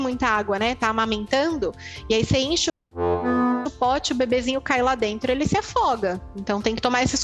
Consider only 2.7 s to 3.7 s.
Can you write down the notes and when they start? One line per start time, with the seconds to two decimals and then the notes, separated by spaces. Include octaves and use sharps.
2.94 F2
3.23 B3